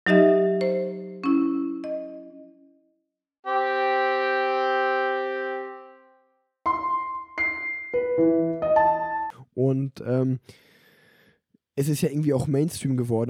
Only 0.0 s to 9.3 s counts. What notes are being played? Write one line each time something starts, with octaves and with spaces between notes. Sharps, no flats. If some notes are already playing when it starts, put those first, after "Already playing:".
F#3 D#4 G4 D#5 E5
C5
C#4 E4
D#5
C4 G4
C6
C7
B4
E3
D#5
A5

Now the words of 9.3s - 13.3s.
und ähm, es ist ja irgendwie auch Mainstream geworden.